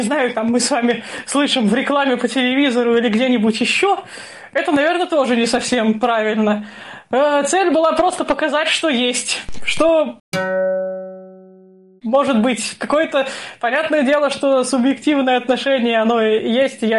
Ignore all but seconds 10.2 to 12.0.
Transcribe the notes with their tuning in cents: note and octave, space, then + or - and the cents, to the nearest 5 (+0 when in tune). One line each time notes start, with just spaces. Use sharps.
F#3 +25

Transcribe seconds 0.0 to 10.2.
знаю, там мы с вами слышим в рекламе по телевизору или где-нибудь еще, это, наверное, тоже не совсем правильно. Э, цель была просто показать, что есть. Что